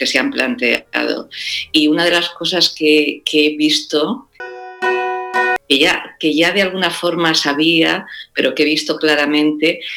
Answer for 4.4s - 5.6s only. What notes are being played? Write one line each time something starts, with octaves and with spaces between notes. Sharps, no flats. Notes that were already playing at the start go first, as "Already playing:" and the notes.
Already playing: F#4 B4 F#5
F#4 B4 F#5
F#4 B4 F#5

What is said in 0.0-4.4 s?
que se han planteado. Y una de las cosas que, he visto,